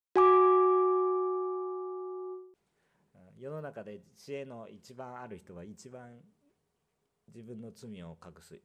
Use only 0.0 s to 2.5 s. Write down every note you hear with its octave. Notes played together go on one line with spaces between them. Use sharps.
F#4 G#5 D6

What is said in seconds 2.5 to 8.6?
世の中で知恵の一番ある人は一番自分の罪を隠す。